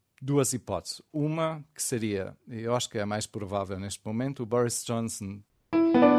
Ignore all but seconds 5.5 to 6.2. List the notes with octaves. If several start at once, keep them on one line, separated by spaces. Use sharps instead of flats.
E4
B3
D4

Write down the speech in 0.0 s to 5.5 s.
duas hipóteses. Uma que seria, eu acho que é a mais provável neste momento, o Boris Johnson